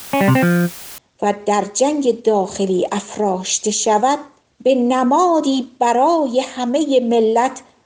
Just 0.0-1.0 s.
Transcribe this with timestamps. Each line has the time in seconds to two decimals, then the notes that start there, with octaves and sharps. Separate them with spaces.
0.13 C#4
0.21 G3
0.28 C3
0.35 C4
0.43 F3